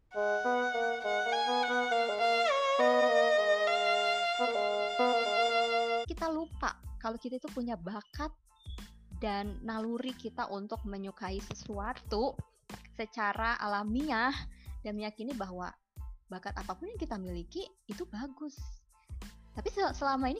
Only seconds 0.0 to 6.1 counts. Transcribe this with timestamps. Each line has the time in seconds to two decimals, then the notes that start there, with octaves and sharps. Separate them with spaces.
0.16 G#3 F#5
0.45 B3
0.74 A#3
1.04 G#3 F#5
1.26 A#3
1.32 G#5
1.47 B3
1.63 F#5
1.69 B3
1.91 A#3 F5
2.09 G#3
2.20 A#3 F5
2.50 C#5
2.79 B3 D#5
3.02 B3
3.08 A#3
3.38 G#3
3.67 F5
4.40 B3
4.47 A#3
4.55 G#3 F5
4.99 B3
5.13 A#3
5.25 G#3
5.38 A#3